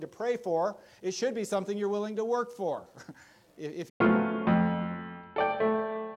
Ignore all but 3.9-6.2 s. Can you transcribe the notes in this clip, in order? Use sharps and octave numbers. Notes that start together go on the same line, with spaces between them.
F3 F#3 A3 B3 C#4 F4
F2
A4 D5 G5
A3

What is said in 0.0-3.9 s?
to pray for, it should be something you're willing to work for if,